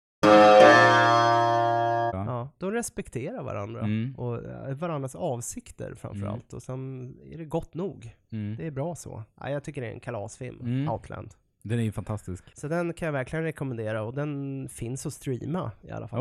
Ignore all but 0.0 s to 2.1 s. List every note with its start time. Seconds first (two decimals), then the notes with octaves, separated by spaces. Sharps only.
0.23 G#2
0.60 A#2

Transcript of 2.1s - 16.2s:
Ja, de respekterar varandra Mm. och eh, varandras avsikter framför Mm. allt och sen är det gott nog. Mm. Det är bra så. Ja, jag tycker det är en kalasfilm, Mm. Outland. Den är ju fantastisk. Så den kan jag verkligen rekommendera och den finns att streama i alla fall.